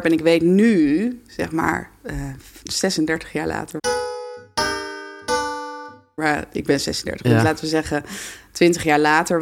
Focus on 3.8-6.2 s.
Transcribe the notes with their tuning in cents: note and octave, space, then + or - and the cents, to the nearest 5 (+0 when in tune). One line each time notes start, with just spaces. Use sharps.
G#4 +30 B4 -5
D#4 -35 G4 +30 A#4 -35
D4 +0 B4 +5